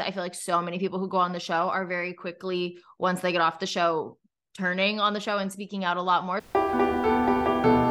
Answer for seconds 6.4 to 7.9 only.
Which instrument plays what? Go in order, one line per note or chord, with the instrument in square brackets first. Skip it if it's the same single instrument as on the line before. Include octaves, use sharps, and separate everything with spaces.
[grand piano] E4 G4
B3
G4
B3
A4
B3
B3 G4
E4 G4
B2 A4